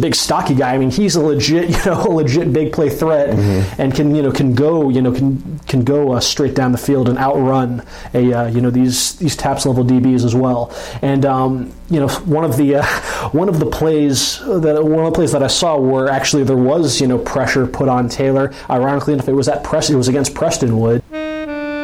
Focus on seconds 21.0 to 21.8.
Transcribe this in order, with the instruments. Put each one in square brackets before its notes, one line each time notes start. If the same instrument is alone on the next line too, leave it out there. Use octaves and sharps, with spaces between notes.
[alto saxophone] D#4
D4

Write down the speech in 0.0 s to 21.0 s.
big stocky guy. I mean he's a legit you know a legit big play threat, Mm-hmm. and can you know can go you know can can go uh, straight down the field and outrun a uh, you know these these TAPPS level DBs as well. And um, you know one of the uh, one of the plays that one of the plays that I saw where actually there was you know pressure put on Taylor. Ironically enough, it was at press. It was against Prestonwood.